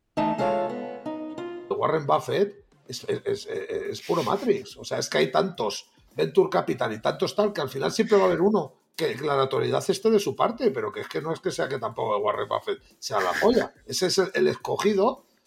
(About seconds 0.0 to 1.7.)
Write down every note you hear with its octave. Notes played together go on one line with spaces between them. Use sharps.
E3 A3 D#4
G#3 F4 A4 C#5 D5 F5
B3
D#4
F4